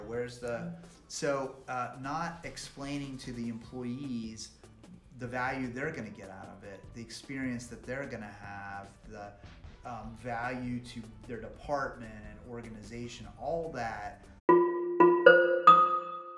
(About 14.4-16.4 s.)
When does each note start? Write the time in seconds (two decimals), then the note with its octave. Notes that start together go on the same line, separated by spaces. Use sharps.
14.49 F4
15.00 F4
15.26 C5
15.67 D#6